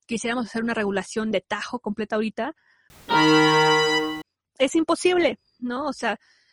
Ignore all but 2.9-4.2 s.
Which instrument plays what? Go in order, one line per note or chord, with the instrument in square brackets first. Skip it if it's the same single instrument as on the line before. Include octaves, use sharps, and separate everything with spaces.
[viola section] D#3 [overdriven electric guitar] A#4 [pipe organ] B5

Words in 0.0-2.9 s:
Quisiéramos hacer una regulación de tajo completa ahorita.